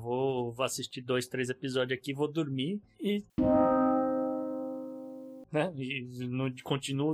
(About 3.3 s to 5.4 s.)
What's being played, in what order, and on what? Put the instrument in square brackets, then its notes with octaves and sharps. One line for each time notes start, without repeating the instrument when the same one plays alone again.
[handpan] C4 D#4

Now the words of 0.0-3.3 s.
vou, vou assistir dois, três episódios aqui, vou dormir e,